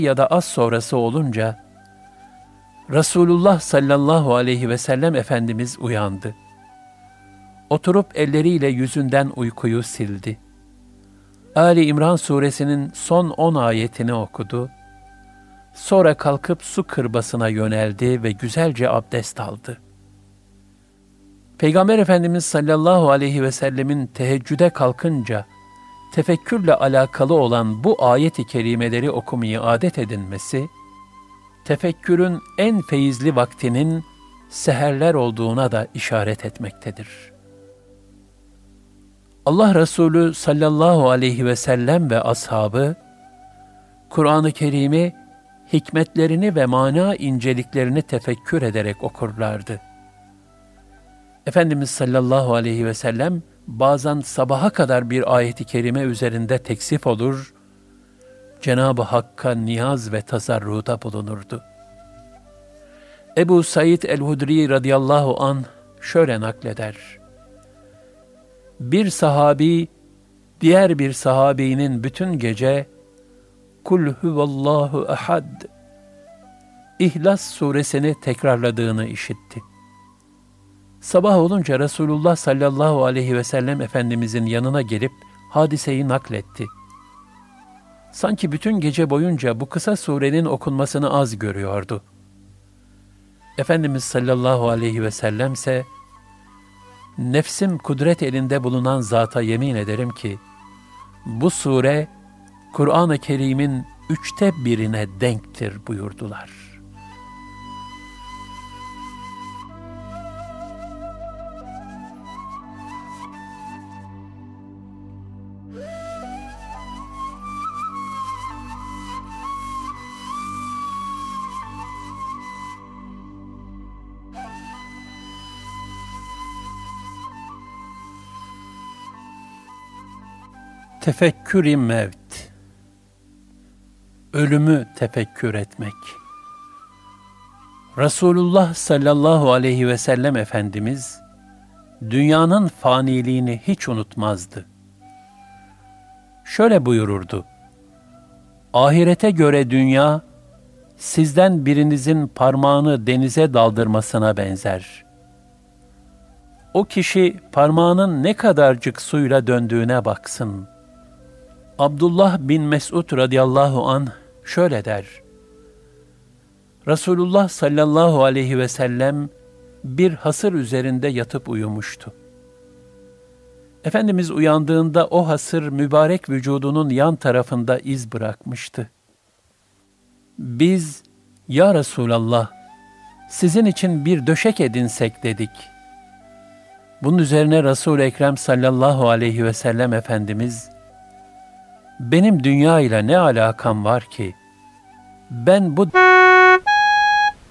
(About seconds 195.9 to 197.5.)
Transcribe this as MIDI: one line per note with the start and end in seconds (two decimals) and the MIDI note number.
195.95 196.55 66
196.67 197.28 80